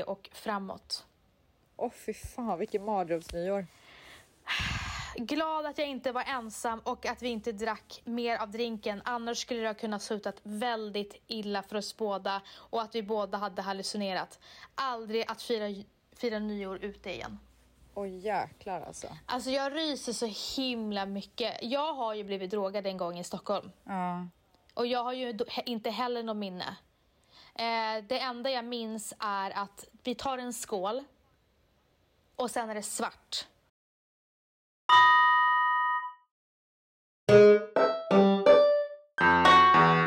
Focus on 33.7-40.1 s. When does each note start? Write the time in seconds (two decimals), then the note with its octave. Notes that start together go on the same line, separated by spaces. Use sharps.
34.89 B5 D#6 A#6 F#7
37.29 G#3
37.76 E5
38.11 G3
38.46 D5
39.18 F2 G6
39.45 F#4
39.74 E2